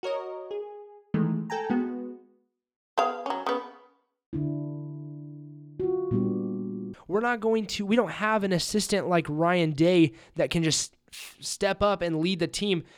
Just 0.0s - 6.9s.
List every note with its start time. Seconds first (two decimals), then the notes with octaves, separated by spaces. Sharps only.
0.03 F#4 A#4 C#5 D#5
0.51 G#4
1.14 D#3 E3 G#3 A3
1.50 A4 G5 G#5 A#5
1.70 G#3 B3 F#4
2.98 B3 G#4 F5
3.26 F#3 C#4
3.46 C#3 B3
4.33 D3 D4 E4
5.80 F4 F#4
6.11 A#2 G3 B3 D4 G4